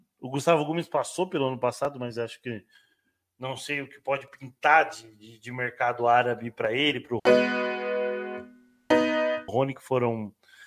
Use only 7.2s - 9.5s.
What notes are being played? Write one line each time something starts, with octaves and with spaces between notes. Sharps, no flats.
G#3 B3 F#4
B3 D#4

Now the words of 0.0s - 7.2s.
o Gustavo Gomes passou pelo ano passado, mas acho que não sei o que pode pintar de, de, de mercado árabe para ele, para o